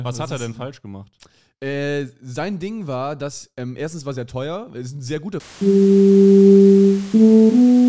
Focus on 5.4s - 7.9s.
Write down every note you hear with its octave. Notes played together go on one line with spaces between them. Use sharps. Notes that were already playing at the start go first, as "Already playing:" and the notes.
G3
A3
B3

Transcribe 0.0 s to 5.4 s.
Hat, was Das hat er denn falsch gemacht? Äh, sein Ding war, dass ähm, erstens war sehr teuer, er ist ein sehr guter